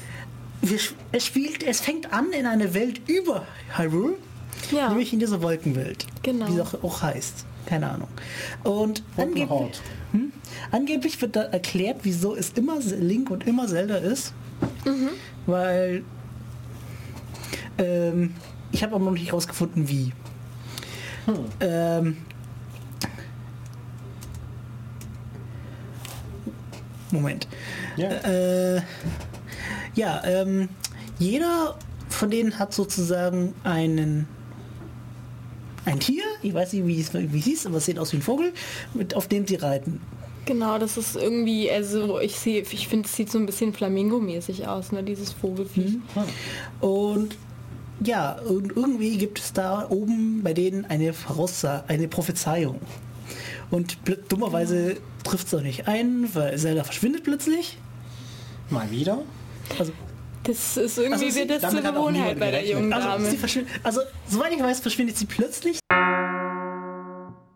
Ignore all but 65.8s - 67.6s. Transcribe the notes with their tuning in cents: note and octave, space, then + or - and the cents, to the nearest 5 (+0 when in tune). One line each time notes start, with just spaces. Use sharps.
F#3 -30 C#4 -15 F4 +25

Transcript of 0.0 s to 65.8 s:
wir, es spielt, es fängt an in eine Welt über Hyrule, Ja. nämlich in dieser Wolkenwelt, Genau. wie es auch, auch heißt. Keine Ahnung. Und angeblich, hm, angeblich wird da erklärt, wieso es immer Link und immer Zelda ist. Weil ähm, ich habe aber noch nicht rausgefunden, wie. Ähm, Moment. Ja. Äh, ja, ähm, jeder von denen hat sozusagen einen ein Tier, ich weiß nicht, wie es, wie es hieß, aber es sieht aus wie ein Vogel, mit, auf dem sie reiten. Genau, das ist irgendwie, also ich sehe, ich finde, es sieht so ein bisschen Flamingo-mäßig aus, ne, dieses Vogelfiech. Und ja, und irgendwie gibt es da oben bei denen eine Voraussage, eine Prophezeiung. Und dummerweise trifft es auch nicht ein, weil Zelda verschwindet plötzlich. Mal wieder. Also, Das ist irgendwie Also sie- wird das zur Gewohnheit bei der jungen also, Dame. sie verschwindet, also, soweit ich weiß, verschwindet sie plötzlich.